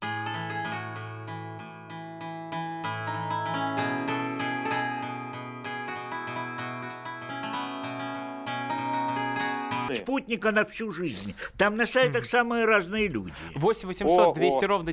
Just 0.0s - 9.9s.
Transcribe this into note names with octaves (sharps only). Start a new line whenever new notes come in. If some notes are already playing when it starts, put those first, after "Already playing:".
A2 G#4
A4
E3
G#4
A2
F#4
A2
E3
A2
E3
E3
E3
A2 E4
D#4
E3
E4
E3
C#4
B2 G#4
B2 A4
B2 G#4
A4
B2 G#4
B2
B2
B2 G#4
F#4
B2
E4
B2
E4
B2 F#4
F#4
B2
E4
B2
C#4
A3
B2 B3
B2
C#4
B2
B2 C#4
D#4
B2
F#4
B2
G#4
B2 F#4 G#4
B2 B3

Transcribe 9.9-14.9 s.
нужны. спутника на всю жизнь. Там на сайтах самые разные люди. 8 800 Ого. 200 ровно